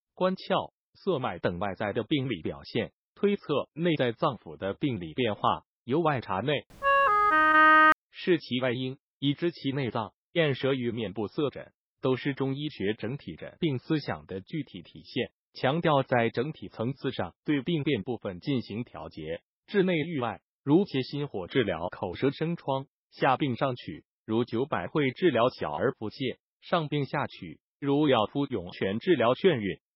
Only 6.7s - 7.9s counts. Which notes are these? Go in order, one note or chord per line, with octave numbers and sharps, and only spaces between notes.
C#5
G#4
D#4
D#4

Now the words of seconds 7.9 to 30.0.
视其外因，以知其内脏。验舌与面部色诊，都是中医学整体诊病思想的具体体现。强调在整体层次上对病变部分进行调节，治内御外。如切心火治疗口舌生疮，下病上取；如九百会治疗小儿腹泻，上病下取；如药敷涌泉治疗眩晕。